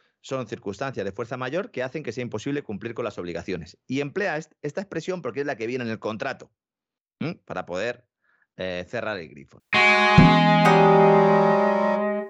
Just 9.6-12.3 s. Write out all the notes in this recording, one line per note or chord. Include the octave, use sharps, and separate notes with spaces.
G#3 F#4
E3 B3 C#4
F#3 G3 G4 D#5 F#5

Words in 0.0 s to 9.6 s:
son circunstancias de fuerza mayor que hacen que sea imposible cumplir con las obligaciones. Y emplea esta expresión porque es la que viene en el contrato para poder eh, cerrar el grifo.